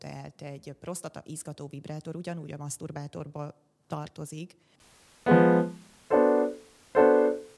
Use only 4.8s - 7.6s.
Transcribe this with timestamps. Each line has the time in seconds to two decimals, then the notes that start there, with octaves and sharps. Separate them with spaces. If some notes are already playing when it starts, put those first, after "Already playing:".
5.26 F3 G#3 B3
6.10 B3 D4 F#4 A4 C5
6.95 B3 D4 F#4 A4 C5